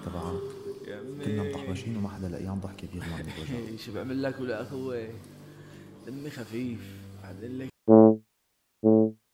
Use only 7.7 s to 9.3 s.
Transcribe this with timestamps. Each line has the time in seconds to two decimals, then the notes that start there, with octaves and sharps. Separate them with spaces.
7.89 A2
8.84 A2